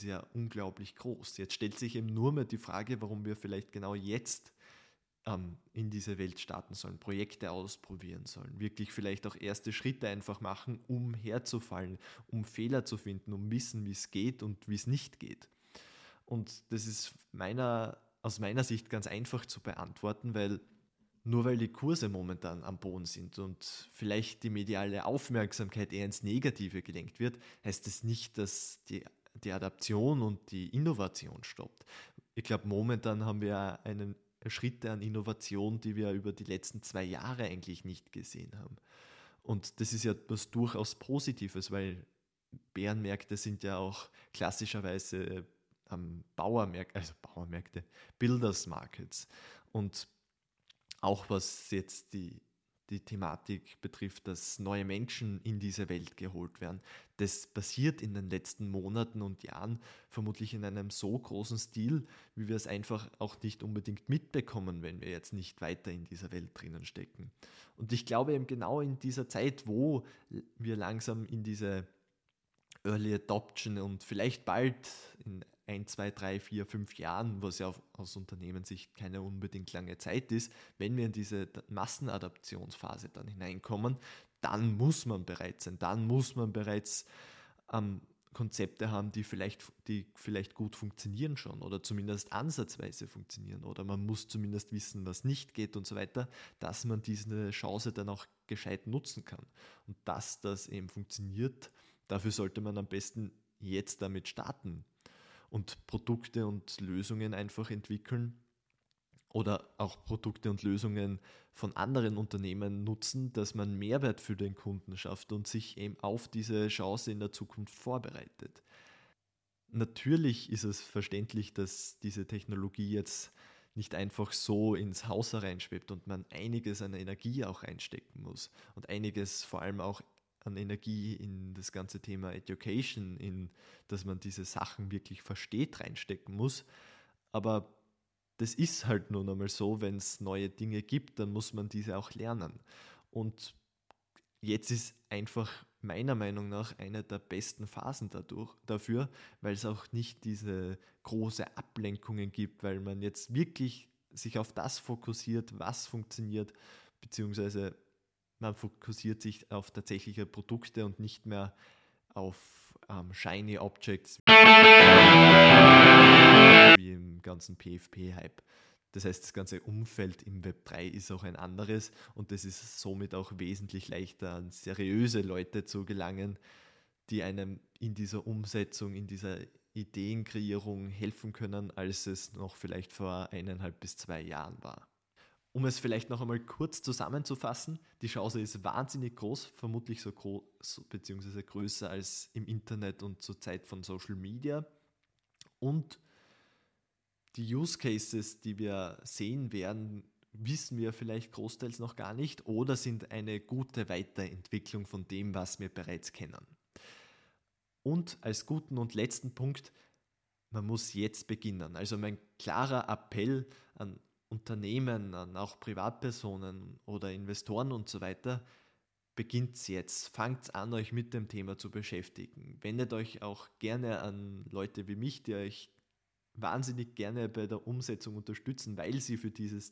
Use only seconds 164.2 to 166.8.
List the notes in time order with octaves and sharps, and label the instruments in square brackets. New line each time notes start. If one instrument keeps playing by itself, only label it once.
[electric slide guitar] A3
A3 A4
A3 A4
F#2 B4
E3 B4
E2
E2
C3
E3
C3
E3
C3
A3
E3